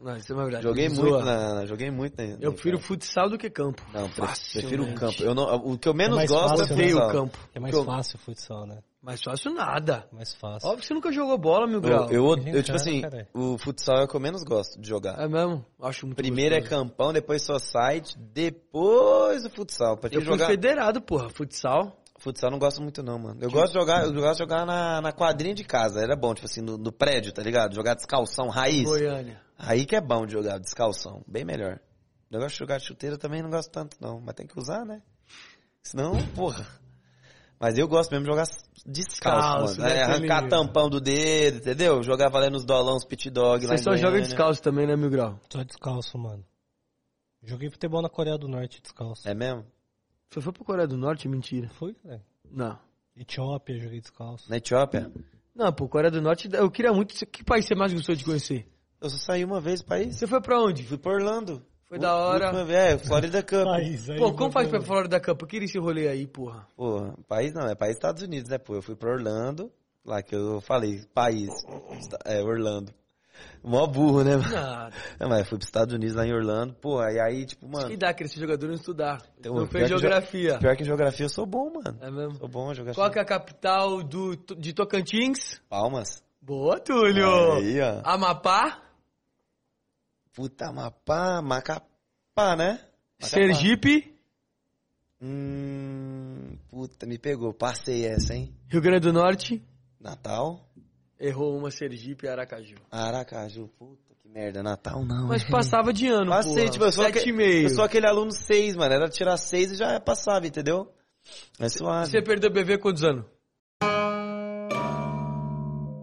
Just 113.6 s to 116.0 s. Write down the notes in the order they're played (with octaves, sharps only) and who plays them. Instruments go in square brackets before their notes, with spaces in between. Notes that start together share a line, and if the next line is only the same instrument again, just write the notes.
[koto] G#3
[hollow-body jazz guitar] D2 D5